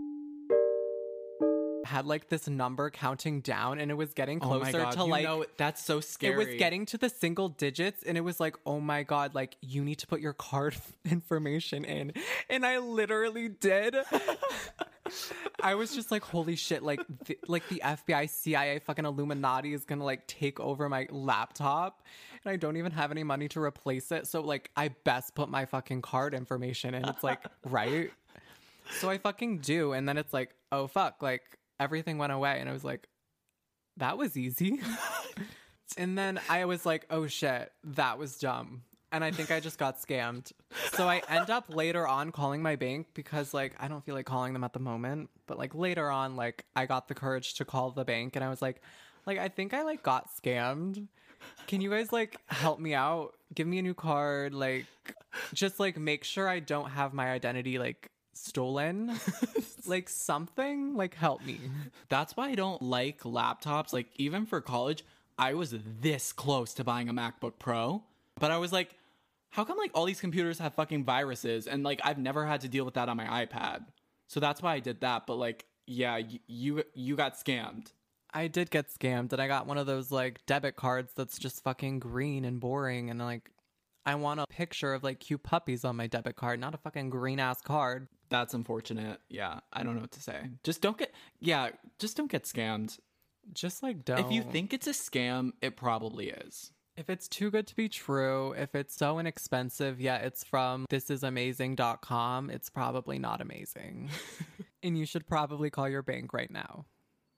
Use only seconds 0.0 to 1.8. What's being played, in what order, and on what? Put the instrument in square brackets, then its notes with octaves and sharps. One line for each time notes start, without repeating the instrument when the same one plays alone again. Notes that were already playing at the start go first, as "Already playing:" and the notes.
Already playing: [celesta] D4
G4 A#4 D5
D#4 A4 D5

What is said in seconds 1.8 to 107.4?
had like this number counting down, and it was getting Oh closer god, to you like know, that's so scary. it was getting to the single digits and it was like, oh my God, like you need to put your card information in. And I literally did. I was just like, holy shit, like, the, like the FBI, CIA, fucking Illuminati is gonna like take over my laptop and I don't even have any money to replace it. So, like, I best put my fucking card information in. It's like, right? So I fucking do. And then it's like, oh fuck, like everything went away. And I was like, that was easy. and then I was like, oh shit, that was dumb. And I think I just got scammed. So I end up later on calling my bank because like I don't feel like calling them at the moment. But like later on, like I got the courage to call the bank and I was like, like I think I like got scammed. Can you guys like help me out? Give me a new card, like just like make sure I don't have my identity like stolen. like something, like help me. That's why I don't like laptops. Like even for college, I was this close to buying a MacBook Pro, but I was like, how come like all these computers have fucking viruses and like I've never had to deal with that on my iPad. So that's why I did that, but like yeah, y- you you got scammed. I did get scammed and I got one of those like debit cards that's just fucking green and boring and like I want a picture of like cute puppies on my debit card, not a fucking green ass card. That's unfortunate. Yeah, I don't know what to say. Just don't get yeah, just don't get scammed. Just like don't. If you think it's a scam, it probably is. If it's too good to be true, if it's so inexpensive, yeah, it's from thisisamazing.com, it's probably not amazing. and you should probably call your bank right now.